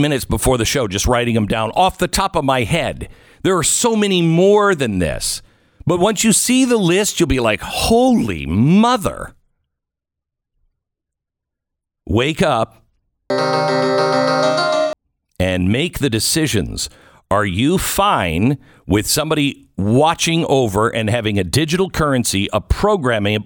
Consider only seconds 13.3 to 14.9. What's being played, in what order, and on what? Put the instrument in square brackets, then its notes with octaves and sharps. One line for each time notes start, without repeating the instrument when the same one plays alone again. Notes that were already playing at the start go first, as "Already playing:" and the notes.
Already playing: [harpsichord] C3 [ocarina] D5
[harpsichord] D#3
D#3
C3
C3
D#3
C3
D#3
[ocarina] D5
[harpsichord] D4 [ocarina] D#5
[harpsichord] F4
D4